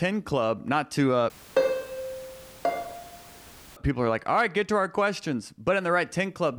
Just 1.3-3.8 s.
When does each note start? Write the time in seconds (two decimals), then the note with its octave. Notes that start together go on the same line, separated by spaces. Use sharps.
1.57 C5
2.65 F5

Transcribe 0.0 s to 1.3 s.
ten club. Not to uh,